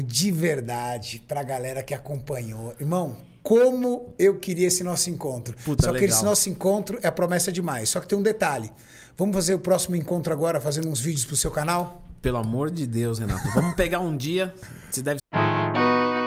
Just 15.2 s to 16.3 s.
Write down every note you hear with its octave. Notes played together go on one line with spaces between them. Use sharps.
A2 D#3 F3 G#3 A3
B3 D#4 F#4 B4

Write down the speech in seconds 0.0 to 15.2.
de verdade, pra galera que acompanhou. Irmão, como eu queria esse nosso encontro. Puta, Só que legal. esse nosso encontro é a promessa demais. Só que tem um detalhe. Vamos fazer o próximo encontro agora, fazendo uns vídeos pro seu canal? Pelo amor de Deus, Renato. Vamos pegar um dia. Você deve